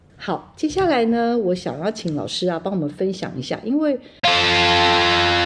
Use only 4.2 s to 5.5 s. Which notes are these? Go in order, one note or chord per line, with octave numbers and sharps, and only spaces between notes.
F4 A4